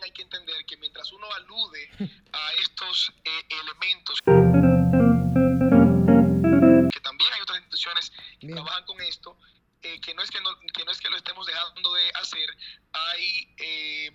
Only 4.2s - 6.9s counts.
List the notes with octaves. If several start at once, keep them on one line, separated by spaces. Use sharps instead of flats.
E2 C3 F3 G4 A#4
C#4
C4
C4
A#3
C4
C4
F2 C3 G3 A#3 C#4
A#3 C#4
E4
C#4
C4 E4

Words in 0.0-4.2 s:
hay que entender que mientras uno alude a estos eh, elementos,